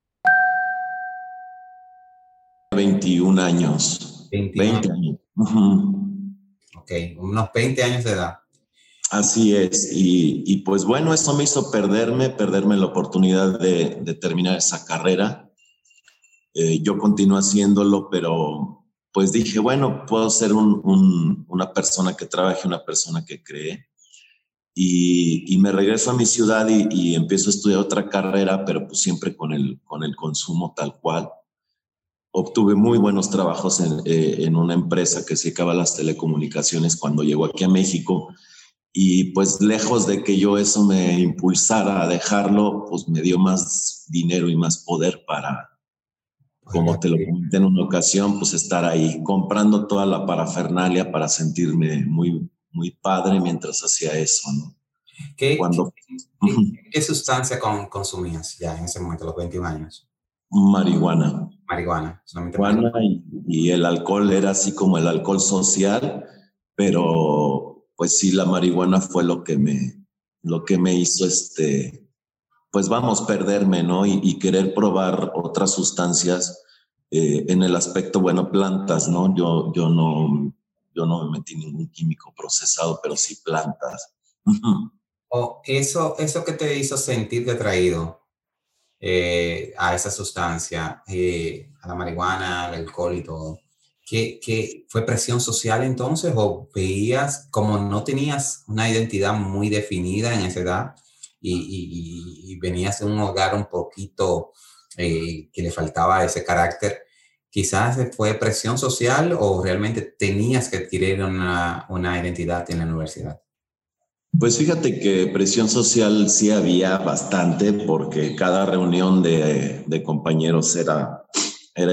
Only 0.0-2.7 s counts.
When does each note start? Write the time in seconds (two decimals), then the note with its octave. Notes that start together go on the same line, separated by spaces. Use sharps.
0.25 F#5 G6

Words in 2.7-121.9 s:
21 años. 20, años. Ok, unos 20 años de edad. Así es, y, pues bueno, eso me hizo perderme, perderme la oportunidad de, terminar esa carrera. Eh, yo continué haciéndolo, pero pues dije, bueno, puedo ser una persona que trabaje, una persona que cree. Y, me regreso a mi ciudad y, empiezo a estudiar otra carrera, pero pues siempre con el, con el consumo tal cual. Obtuve muy buenos trabajos en, eh, en una empresa que se dedicaba a las telecomunicaciones cuando llegó aquí a México y pues lejos de que yo eso me impulsara a dejarlo, pues me dio más dinero y más poder para, como te lo comenté en una ocasión, pues estar ahí comprando toda la parafernalia para sentirme muy, muy padre mientras hacía eso, ¿no? ¿Qué, ¿qué, sustancia consumías ya en ese momento, los 21 años? Marihuana. Marihuana. Marihuana y, y el alcohol era así como el alcohol social, pero pues sí, la marihuana fue lo que me, lo que me hizo este, pues vamos, perderme, ¿no? Y, querer probar otras sustancias eh, en el aspecto, bueno, plantas, ¿no? Yo, yo no, yo no me metí ningún químico procesado, pero sí plantas. o eso, eso que te hizo sentir atraído eh, a esa sustancia, eh, a la marihuana, al alcohol y todo. ¿Qué, fue presión social entonces o veías como no tenías una identidad muy definida en esa edad y, venías de un hogar un poquito eh, que le faltaba ese carácter? Quizás fue presión social o realmente tenías que adquirir una, una identidad en la universidad. Pues fíjate que presión social sí había bastante porque cada reunión de, compañeros era, era